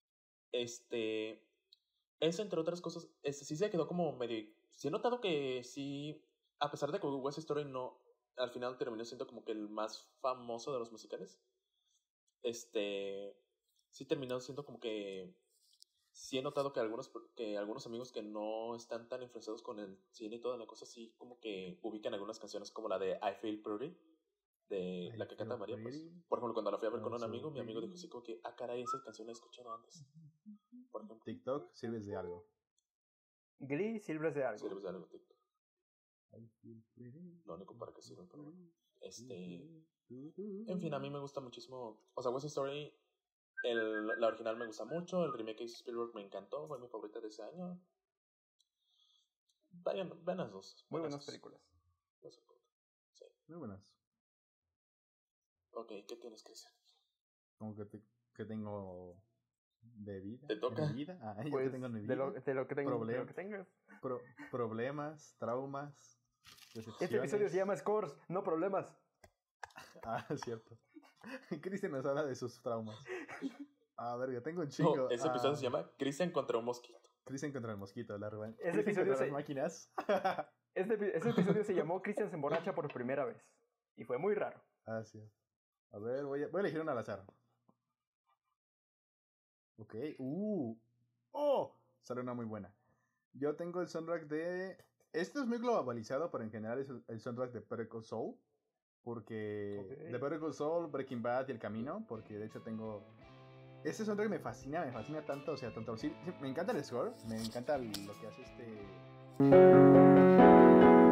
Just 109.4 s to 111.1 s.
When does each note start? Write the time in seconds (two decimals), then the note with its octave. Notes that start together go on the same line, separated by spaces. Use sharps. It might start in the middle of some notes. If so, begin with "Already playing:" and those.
Already playing: C#3
109.51 F#3 C#4 F#4
109.73 C#3
109.95 F#3 C#4 F#4
110.16 F#3
110.38 B3 E4 G#4
110.59 F#3
110.81 B3 E4 G#4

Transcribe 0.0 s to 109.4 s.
Este. Eso, entre otras cosas, este sí se quedó como medio. Sí he notado que sí. A pesar de que West Story no. Al final terminó siendo como que el más famoso de los musicales. Este. Sí terminó siendo como que. Sí he notado que algunos, que algunos amigos que no están tan influenciados con el cine y toda la cosa, sí como que ubican algunas canciones como la de I Feel Pretty, de I la que canta María. Pues, por ejemplo, cuando la fui a ver con un amigo, mi amigo dijo así como que, ah, caray, esas canciones he escuchado antes. Por ejemplo, TikTok sirves de algo. Glee, Silvers de algo. sirves de algo, TikTok. Lo único para que sirve, pero bueno. Este. En fin, a mí me gusta muchísimo. O sea, West Story, el, la original me gusta mucho. El remake que hizo Spielberg me encantó. Fue mi favorita de ese año. Vayan, ven las dos. Muy ven buenas dos. películas. Las soporto. Muy buenas. Ok, ¿qué tienes que hacer? Como que, te- que tengo de vida. ¿Te toca? ¿En mi vida? Ah, yo Pues, que tengo en mi de, vida. lo, de lo que tengo, de Problema. lo que tengas. Pro- problemas, traumas. Este episodio se llama Scores, no problemas. Ah, es cierto. Cristian nos habla de sus traumas. A ver, yo tengo un chingo. No, ese episodio Ah, se llama Christian contra un mosquito. Cristian contra el mosquito, la rueda. Ese episodio se- las máquinas. Este, este episodio se llamó Christian se emborracha por primera vez. Y fue muy raro. ah, sí. A ver, voy a, voy a elegir una al azar. Ok. Uh. Oh. Sale una muy buena. Yo tengo el soundtrack de. Esto es muy globalizado, pero en general es el, el soundtrack de Call Soul. Porque. Ok. De Better Call Soul, Breaking Bad y El Camino. Porque de hecho tengo. Ese soundtrack me fascina, me fascina tanto, o sea, tanto... Sí, me encanta el score, me encanta lo que hace este...